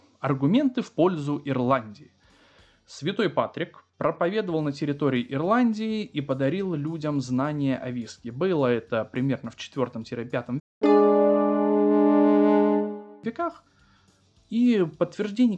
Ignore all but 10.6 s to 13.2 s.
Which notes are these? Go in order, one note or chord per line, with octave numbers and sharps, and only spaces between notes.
G#3 D4 G#4 D5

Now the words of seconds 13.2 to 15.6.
веках. И подтверждений,